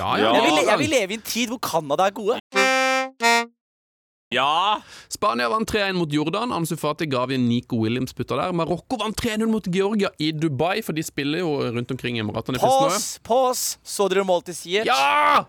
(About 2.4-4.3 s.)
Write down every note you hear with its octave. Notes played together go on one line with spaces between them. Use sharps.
G3 C4
A#3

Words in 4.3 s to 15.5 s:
Ja! Spania vant 3-1 mot Jordan. Ansu Fati gav vi Nico Williams putta der. Marokko vant 3-0 mot Georgia i Dubai, for de spiller jo rundt omkring i Emiratene. Pause, pause. Så dere mål til Sier? Ja!